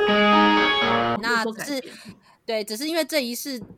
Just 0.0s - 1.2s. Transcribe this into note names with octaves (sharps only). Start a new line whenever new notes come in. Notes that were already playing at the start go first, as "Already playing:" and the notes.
Already playing: G#4
G#3
D#4
C#5
A#2